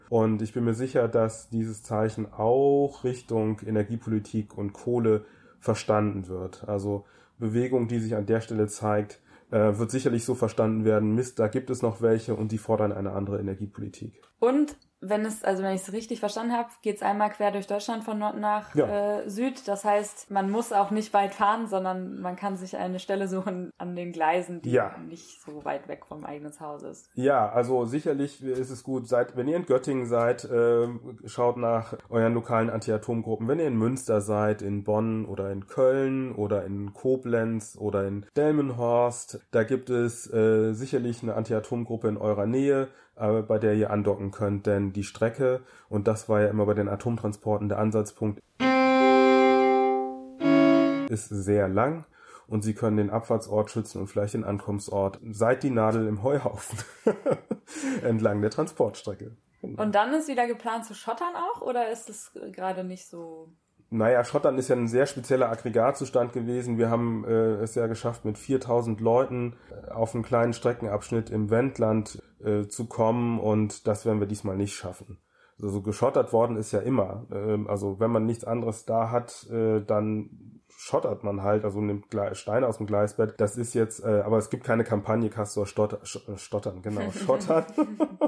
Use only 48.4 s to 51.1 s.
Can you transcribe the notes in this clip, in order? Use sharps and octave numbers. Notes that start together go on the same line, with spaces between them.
C4
G4
D#3 C#4 E4